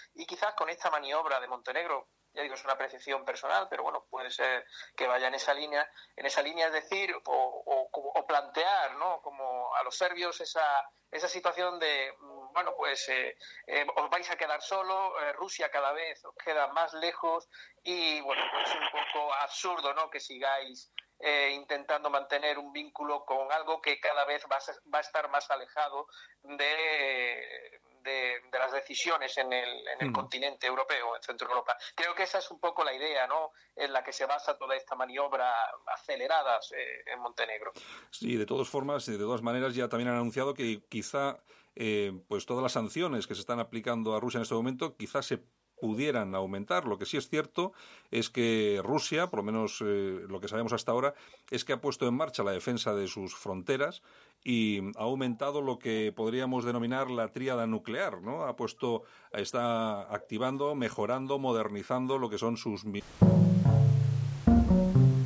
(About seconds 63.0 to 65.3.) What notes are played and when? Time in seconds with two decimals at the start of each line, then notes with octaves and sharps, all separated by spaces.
63.21 A2 E3 F#3 G#3
63.65 A2 C#3
64.47 C2 F2 A#3
64.67 D1 F#3
64.95 C3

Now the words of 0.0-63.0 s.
y quizás con esta maniobra de Montenegro, ya digo, es una apreciación personal, pero bueno, puede ser que vaya en esa línea, en esa línea es decir, o, o, plantear, ¿no? Como a los serbios esa, esa situación de, mm, bueno, pues os vais a quedar solo, Rusia cada vez os queda más lejos y, bueno, pues es un poco absurdo, ¿no?, que sigáis intentando mantener un vínculo con algo que cada vez va a, estar más alejado de, de, las decisiones en el, en el mm. continente europeo, en Centro Europa. Creo que esa es un poco la idea, ¿no? En la que se basa toda esta maniobra acelerada eh, en Montenegro. Sí, de todas formas, de todas maneras, ya también han anunciado que quizá eh, pues todas las sanciones que se están aplicando a Rusia en este momento quizás se pudieran aumentar. Lo que sí es cierto es que Rusia, por lo menos eh, lo que sabemos hasta ahora, es que ha puesto en marcha la defensa de sus fronteras y ha aumentado lo que podríamos denominar la tríada nuclear, ¿no? Ha puesto, está activando, mejorando, modernizando lo que son sus,